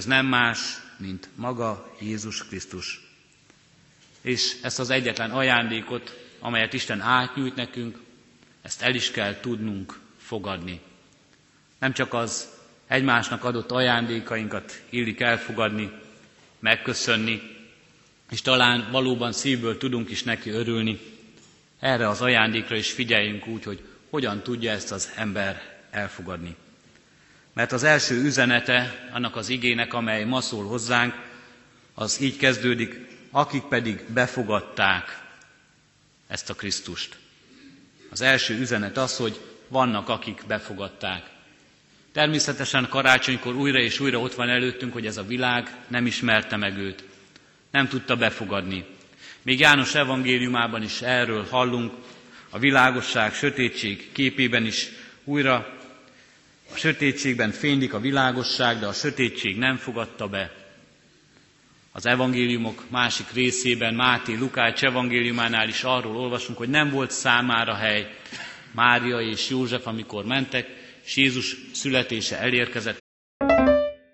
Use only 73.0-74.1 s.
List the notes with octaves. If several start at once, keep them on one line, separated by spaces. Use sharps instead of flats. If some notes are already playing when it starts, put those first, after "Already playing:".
C#4
E5
C4
D5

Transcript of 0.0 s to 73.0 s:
nem más, mint maga Jézus Krisztus. És ezt az egyetlen ajándékot, amelyet Isten átnyújt nekünk, ezt el is kell tudnunk fogadni. Nem csak az egymásnak adott ajándékainkat illik elfogadni, megköszönni, és talán valóban szívből tudunk is neki örülni, erre az ajándékra is figyeljünk úgy, hogy hogyan tudja ezt az ember elfogadni. Mert az első üzenete annak az igének, amely ma szól hozzánk, az így kezdődik, akik pedig befogadták ezt a Krisztust. Az első üzenet az, hogy vannak, akik befogadták. Természetesen karácsonykor újra és újra ott van előttünk, hogy ez a világ nem ismerte meg őt. Nem tudta befogadni. Még János evangéliumában is erről hallunk, a világosság, sötétség képében is újra a sötétségben fénylik a világosság, de a sötétség nem fogadta be. Az evangéliumok másik részében, Máté, Lukács evangéliumánál is arról olvasunk, hogy nem volt számára hely. Mária és József, amikor mentek, és Jézus születése elérkezett,